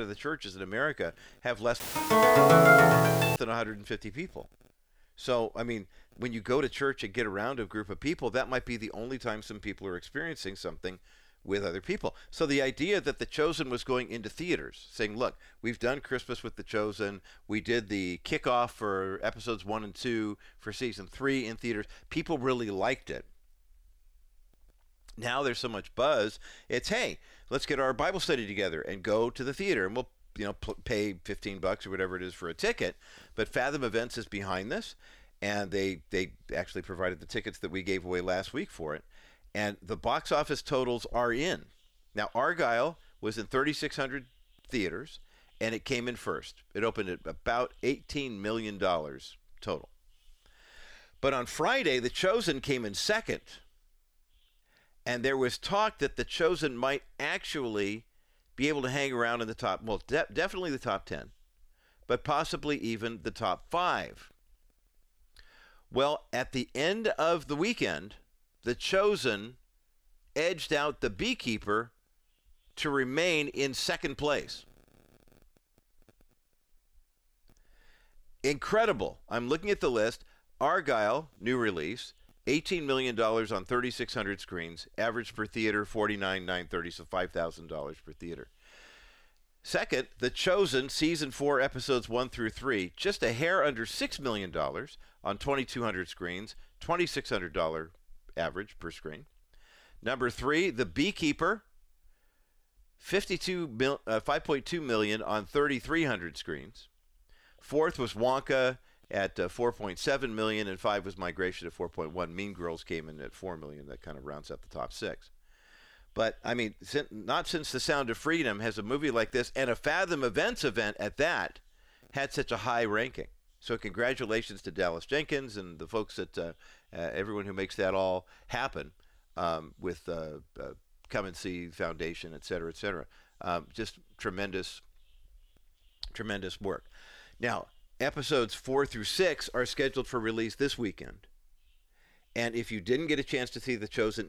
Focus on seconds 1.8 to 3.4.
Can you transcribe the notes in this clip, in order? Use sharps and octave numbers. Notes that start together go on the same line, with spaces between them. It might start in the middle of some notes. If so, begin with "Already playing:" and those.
D#4
A3
B3
C#3
E3
F5
E2
B2
G5
A5